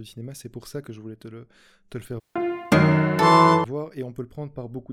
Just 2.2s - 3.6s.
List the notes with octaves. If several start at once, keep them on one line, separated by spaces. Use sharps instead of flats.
F4
F#2 D#3 F#3 C7
E3 A4 A5 C6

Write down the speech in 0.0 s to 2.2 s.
du cinéma. C'est pour ça que je voulais te le, te le faire